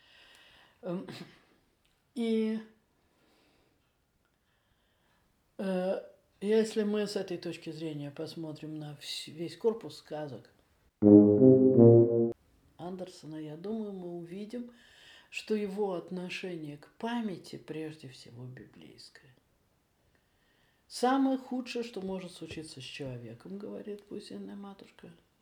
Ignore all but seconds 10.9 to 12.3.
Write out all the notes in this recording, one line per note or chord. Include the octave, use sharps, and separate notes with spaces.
G#2
C3
A#2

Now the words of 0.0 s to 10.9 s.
Эм, и э, если мы с этой точки зрения посмотрим на весь корпус сказок